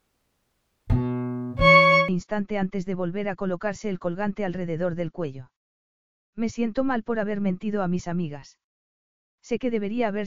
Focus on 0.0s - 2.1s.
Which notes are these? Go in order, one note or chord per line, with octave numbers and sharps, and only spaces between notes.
B2
E3 C#5 C#6